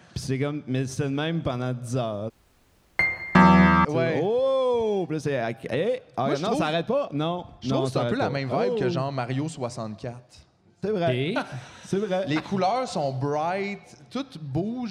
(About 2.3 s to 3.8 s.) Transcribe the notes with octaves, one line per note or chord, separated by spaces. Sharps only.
C7
E2 F#3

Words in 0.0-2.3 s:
Puis c'est comme, mais c'est le même pendant 10 heures.